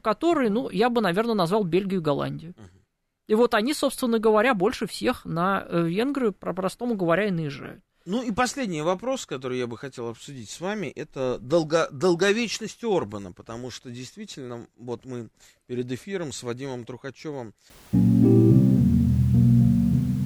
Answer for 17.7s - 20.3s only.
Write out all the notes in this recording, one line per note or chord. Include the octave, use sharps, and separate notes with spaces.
C2 A#2 F#3 A#3 C#4
A#2 G3 B3 E4 G4
C2 C3 D#3 G3 C4
E2 C#3 F#3 A#3
E2 B2 G3
B1 B2 F#3 A#3
D2 D3 F#3 A#3
F2 C3 D#3 G3 B3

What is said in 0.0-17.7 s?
которой, ну, я бы, наверное, назвал Бельгию и Голландию. И вот они, собственно говоря, больше всех на э, Венгрию, по-простому говоря, и наезжают. Ну и последний вопрос, который я бы хотел обсудить с вами, это долго, долговечность Орбана, потому что действительно, вот мы перед эфиром с Вадимом Трухачевым